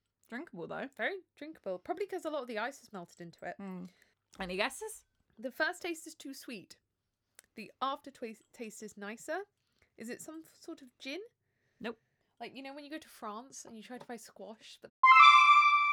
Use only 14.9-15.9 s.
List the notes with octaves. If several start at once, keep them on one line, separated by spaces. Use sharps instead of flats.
C6
E6
D6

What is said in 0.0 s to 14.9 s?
Drinkable though. very drinkable. Probably because a lot of the ice has melted into it. Any guesses? The first taste is too sweet. The after taste is nicer. Is it some sort of gin? Nope. Like you know when you go to France and you try to buy squash, but